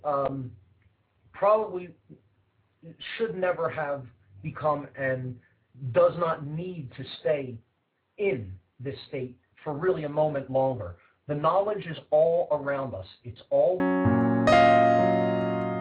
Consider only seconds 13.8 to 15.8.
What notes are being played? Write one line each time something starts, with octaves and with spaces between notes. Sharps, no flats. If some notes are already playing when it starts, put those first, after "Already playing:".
Already playing: F#3 C#4
A#2
D#5
F4 F5
F#3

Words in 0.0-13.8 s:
um, probably should never have become and does not need to stay in this state for really a moment longer. The knowledge is all around us. It's all